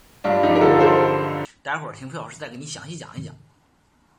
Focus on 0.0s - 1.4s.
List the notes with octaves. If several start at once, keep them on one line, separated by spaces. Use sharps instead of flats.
G2 D4 F4
F3 D#4 G4
A#4
D3 F4 A4
A4 C5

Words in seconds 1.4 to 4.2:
待会儿听费老师再给你详细讲一讲。